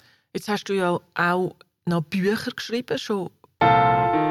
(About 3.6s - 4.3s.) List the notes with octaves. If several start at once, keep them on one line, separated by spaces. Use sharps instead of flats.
C2 A#2 F3 F4 A4
D#3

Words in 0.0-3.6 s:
Jetzt hast du ja auch noch Bücher geschrieben, schon